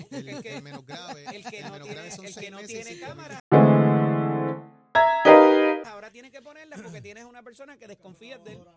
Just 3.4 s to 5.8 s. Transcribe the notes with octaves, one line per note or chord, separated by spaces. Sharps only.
D3 E3 G#3 A3 C4
E5 A#5 G#6
D#4 G4 A#4 B4 D#5 F5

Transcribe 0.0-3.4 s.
es El, que- el menos grave. El que no menos tiene, grave son el que seis no meses, tiene cinco cámaras